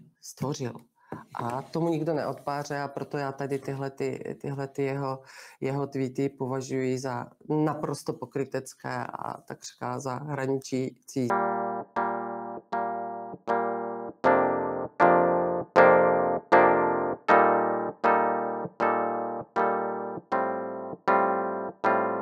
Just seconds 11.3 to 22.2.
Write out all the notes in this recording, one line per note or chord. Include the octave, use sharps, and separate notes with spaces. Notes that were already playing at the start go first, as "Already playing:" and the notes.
Already playing: A#2 G3 A#3
A#2 G3 A#3
A#2 G3 A#3
A#2 G3 A#3
F2 C3 F3 A#3 D4
F2 C3 F3 A#3 D4
F2 C3 F3 A#3 D4
F2 C3 F3 A#3 D4
A#2 G3 A#3 D#4 A4
A#2 G3 A#3 D#4 A4
A#2 G3 A#3 D#4 A4
A#2 G3 A#3 D#4 A4
A2 G3 C4 F4
A2 G3 C4 F4
A2 G3 C4 F4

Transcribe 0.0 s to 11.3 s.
stvořil. A tomu nikdo neodpáře a proto já tady tyhle, ty, tyhle ty jeho, jeho tweety považuji za naprosto pokrytecké a takřka za hraničící